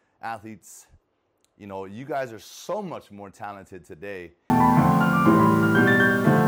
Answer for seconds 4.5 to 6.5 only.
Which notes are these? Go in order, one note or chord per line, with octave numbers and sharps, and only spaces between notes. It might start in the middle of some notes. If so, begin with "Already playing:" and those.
Already playing: E2 B2 A3 G5 A5
B5
F2 D3 A3 C6
F6
D6
A2 E3 G3 C6
B5
F6
B2 G3 G6
A6
G6
D3 F3 A3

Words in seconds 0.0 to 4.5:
athletes, you know you guys are so much more talented today